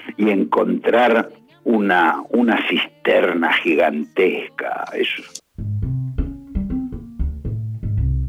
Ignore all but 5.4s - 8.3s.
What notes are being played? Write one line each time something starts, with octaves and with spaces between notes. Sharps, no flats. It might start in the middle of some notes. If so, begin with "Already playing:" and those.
G#2
C3
C#4
G3
C4
A#3
D2
A2
G#2
C2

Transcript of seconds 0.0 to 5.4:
y encontrar una, una cisterna gigantesca, es